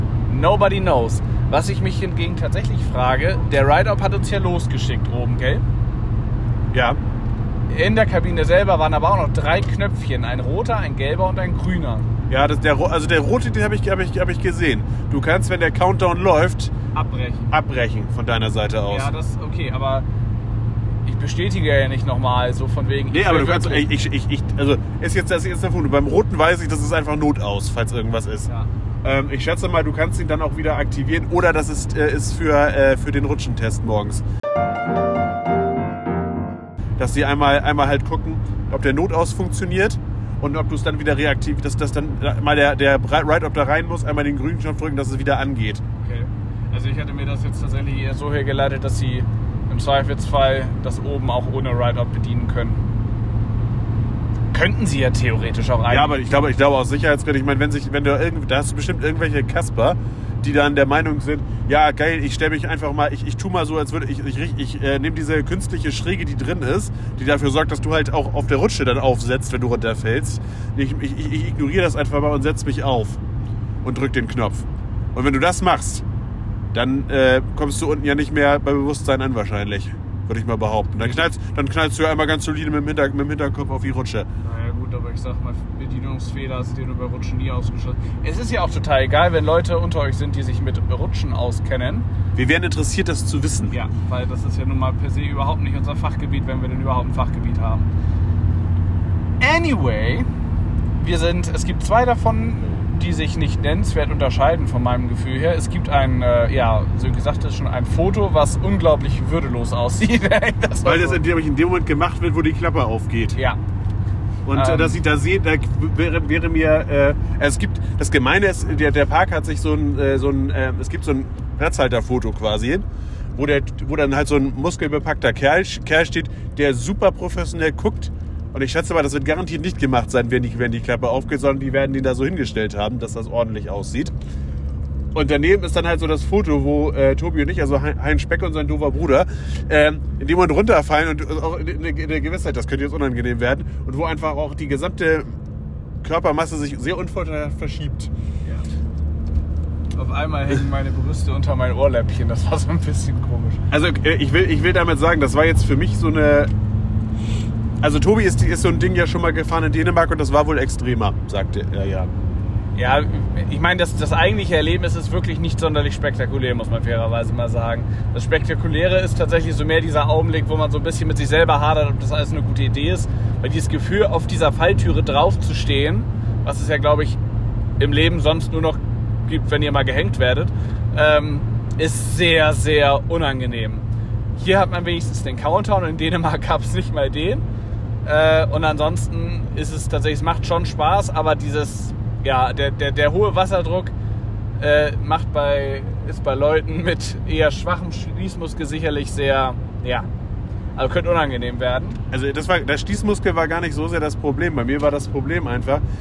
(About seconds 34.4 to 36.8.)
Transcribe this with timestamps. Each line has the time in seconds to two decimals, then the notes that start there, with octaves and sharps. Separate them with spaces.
34.43 D5
34.56 G1 F5
34.75 F5
34.85 F2 C3 A#3
34.96 D5
35.15 G1 F5
35.45 F2 C3 A#3 F5
35.77 G1
36.06 F2 C3 A#3
36.36 G1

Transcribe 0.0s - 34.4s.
Nobody knows. Was ich mich hingegen tatsächlich frage, der Ride-Up hat uns ja losgeschickt oben, gell? Ja, In der Kabine selber waren aber auch noch drei Knöpfchen. Ein roter, ein gelber und ein grüner. ja das, der, also der rote, den habe ich, hab ich, hab ich gesehen. Du kannst, wenn der Countdown läuft, Abbrechen. abbrechen von deiner Seite aus. Ja, das okay, aber ich bestätige ja nicht nochmal so von wegen. Nee, aber du kannst, ich, ich, ich, also ist jetzt das ist der Punkt. Beim roten weiß ich, das ist einfach Notaus, falls irgendwas ist. Ja. Ähm, ich schätze mal, du kannst ihn dann auch wieder aktivieren oder das ist, äh, ist für, äh, für den Rutschentest morgens.